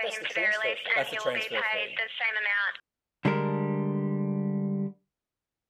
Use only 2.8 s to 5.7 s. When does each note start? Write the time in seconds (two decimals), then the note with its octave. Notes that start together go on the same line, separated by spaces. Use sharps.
3.25 D3 G3 G#3 D4 A#4